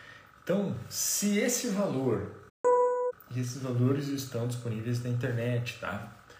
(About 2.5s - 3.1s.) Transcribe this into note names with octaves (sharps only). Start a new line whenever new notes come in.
B4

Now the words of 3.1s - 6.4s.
e esses valores estão disponíveis na internet, tá?